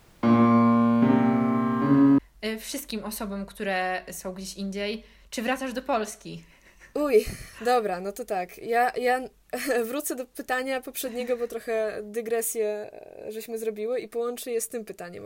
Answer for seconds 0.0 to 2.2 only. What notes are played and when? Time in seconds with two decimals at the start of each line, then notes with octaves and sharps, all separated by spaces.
0.23 A#2
1.02 C3
1.81 C#3